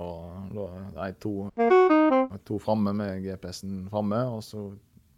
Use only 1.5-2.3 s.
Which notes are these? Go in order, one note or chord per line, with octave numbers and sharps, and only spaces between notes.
A#3
F#4
D#4
C4